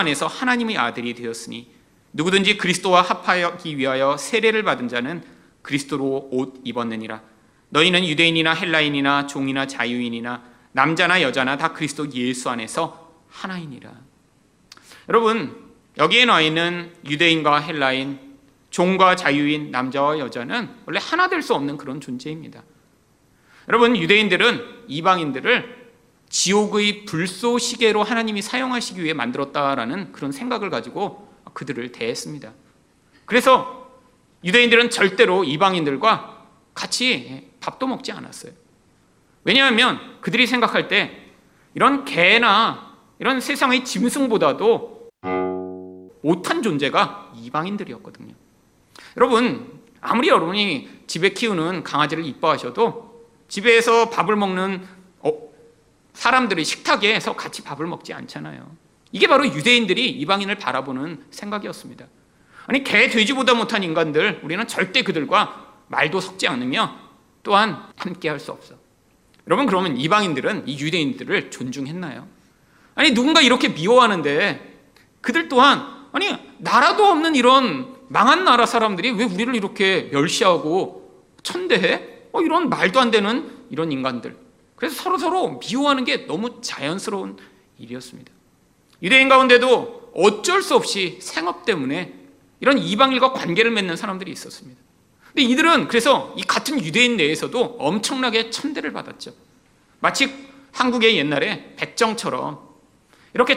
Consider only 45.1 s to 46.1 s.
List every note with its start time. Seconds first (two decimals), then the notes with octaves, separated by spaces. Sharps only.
45.24 F#2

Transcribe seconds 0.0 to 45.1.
안에서 하나님의 아들이 되었으니 누구든지 그리스도와 합하기 위하여 세례를 받은 자는 그리스도로 옷 입었느니라. 너희는 유대인이나 헬라인이나 종이나 자유인이나 남자나 여자나 다 그리스도 예수 안에서 하나이니라. 여러분 여기에 나와 있는 유대인과 헬라인, 종과 자유인, 남자와 여자는 원래 하나 될수 없는 그런 존재입니다. 여러분 유대인들은 이방인들을 지옥의 불쏘시개로 하나님이 사용하시기 위해 만들었다라는 그런 생각을 가지고 그들을 대했습니다. 그래서 유대인들은 절대로 이방인들과 같이 밥도 먹지 않았어요. 왜냐하면 그들이 생각할 때 이런 개나 이런 세상의 짐승보다도